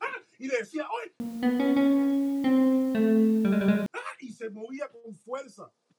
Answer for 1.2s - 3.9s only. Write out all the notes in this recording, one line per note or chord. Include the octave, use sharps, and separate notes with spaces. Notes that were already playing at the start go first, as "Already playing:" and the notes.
Already playing: A#3
B3
C#4
C#4
C4
A3
G3
G#3
G3
G#3